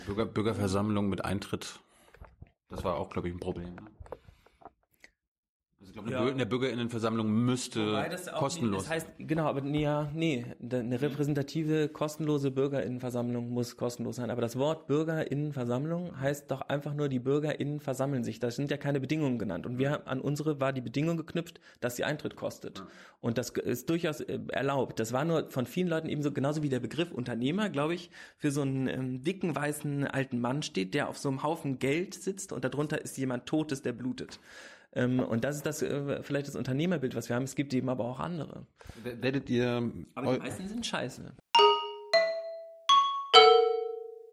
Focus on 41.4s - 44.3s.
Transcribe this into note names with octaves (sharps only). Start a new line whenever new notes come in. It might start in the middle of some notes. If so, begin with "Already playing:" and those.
G#4 A#5
E5
C#6
A4 A#4 F#5 E6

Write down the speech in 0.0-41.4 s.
Bürger, Bürgerversammlung mit Eintritt. Das war auch, glaube ich, ein Problem. Also ich glaube, eine, Ja. Bür- eine Bürgerinnenversammlung müsste kostenlos Nicht, das heißt, genau, aber nee, ja, nee, eine repräsentative, kostenlose Bürgerinnenversammlung muss kostenlos sein. Aber das Wort Bürgerinnenversammlung heißt doch einfach nur, die Bürgerinnen versammeln sich. Da sind ja keine Bedingungen genannt. Und wir an unsere war die Bedingung geknüpft, dass sie Eintritt kostet. Und das ist durchaus äh, erlaubt. Das war nur von vielen Leuten ebenso, genauso wie der Begriff Unternehmer, glaube ich, für so einen ähm, dicken, weißen, alten Mann steht, der auf so einem Haufen Geld sitzt und darunter ist jemand Totes, der blutet. Ähm, und das ist das äh, vielleicht das Unternehmerbild, was wir haben. Es gibt eben aber auch andere. Werdet ihr, Aber die meisten sind scheiße.